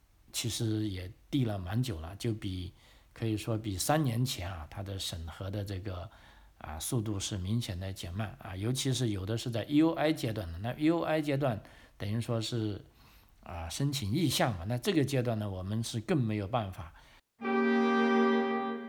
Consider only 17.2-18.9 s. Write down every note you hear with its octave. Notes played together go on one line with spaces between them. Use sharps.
C#3 A#3 G4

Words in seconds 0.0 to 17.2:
其实也递了蛮久了，就比可以说比三年前啊，它的审核的这个 啊速度是明显的减慢啊，尤其是有的是在 U I 阶段的，那 U I 阶段 等于说是啊申请意向嘛，那这个阶段呢，我们是更没有办法